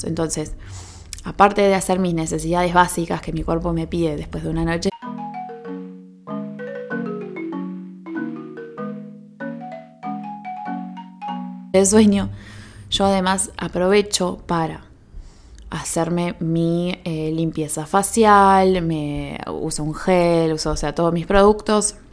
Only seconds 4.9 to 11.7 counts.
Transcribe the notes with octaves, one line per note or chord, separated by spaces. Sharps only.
A#5
E3 G#3 B3 B5
G#5
F#5
A#4
F#3 C#4 A#4
D#3 G#3 C#4
B4
C#5
B4
D#3 F#3 A#3 C#4 A#4
G#4
F#4
E4
F#3 C#4
E4
D#3 A#3 C#4 D#4
F#4
A#4
D#3 G#3 B3 B4
E3 A#3 C#4 C#5
F#5
E5
E3 G#3 C#4 F#5
G#5
F#5
G#5
F#3 A#3 C#4 F#5
A#5
G#5
F#3 B3 A#5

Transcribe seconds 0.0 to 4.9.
Entonces, aparte de hacer mis necesidades básicas que mi cuerpo me pide después de una noche